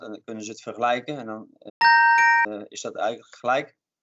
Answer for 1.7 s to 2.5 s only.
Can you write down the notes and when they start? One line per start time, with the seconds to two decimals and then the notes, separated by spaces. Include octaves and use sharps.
1.81 A#5 G6 A#6
2.18 A#6 D7